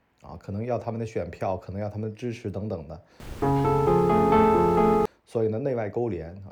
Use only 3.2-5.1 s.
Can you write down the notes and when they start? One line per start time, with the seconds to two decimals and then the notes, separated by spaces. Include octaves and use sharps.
3.42 C#3
3.65 C#3 A4
3.87 F3 G#4
4.09 A3 G#4
4.32 A3 A4
4.54 F3
4.77 A3 G#4